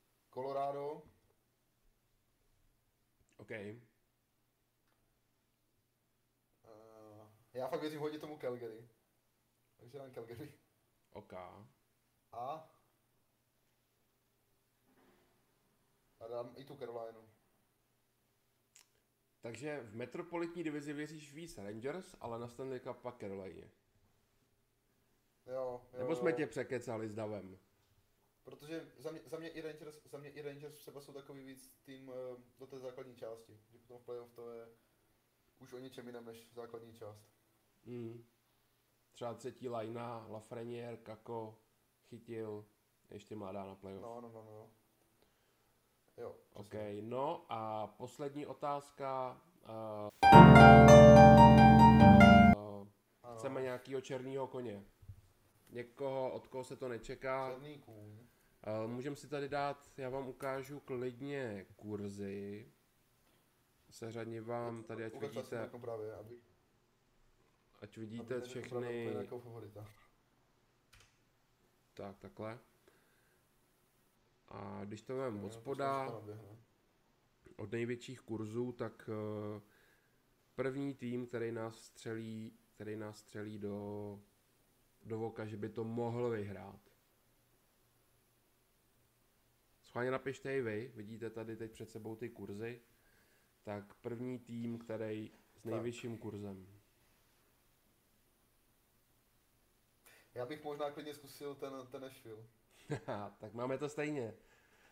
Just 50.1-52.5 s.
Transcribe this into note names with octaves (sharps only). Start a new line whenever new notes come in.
G5
D2 C3 F3 C4 F4 A#5
F5
G5
D5
G5
A#5
G5
A#5
G2 G3 D4 G5
F5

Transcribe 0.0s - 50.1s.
Colorado. OK. Já fakt věřím hodně tomu Calgary. Takže dám Calgary. OK. A? A dám i tu Carolina. Takže v metropolitní divizi věříš víc Rangers, ale na Stanley Cup pak Carolina. Jo, jo, Nebo jsme tě překecali s davem? Protože za mě, za mě, i Rangers, za mě i Rangers třeba jsou takový víc tým uh, do té základní části. Že potom v playoff to je už o něčem jiném než základní část. Mm. Třeba třetí lajna, Lafreniere, Kako, chytil, ještě mladá na playoff. No, no, no, no. Jo. OK, no a poslední otázka.